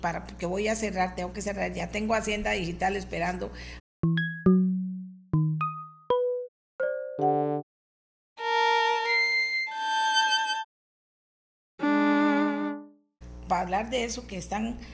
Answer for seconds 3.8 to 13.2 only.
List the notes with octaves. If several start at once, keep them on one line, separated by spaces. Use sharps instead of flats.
E3
G#6
F#3
D#3
D#6
B4
C5 D5
D3 G4 F#5
A#4 A5
C7
A5 G6
G#3 D4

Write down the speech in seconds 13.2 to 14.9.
para hablar de eso que están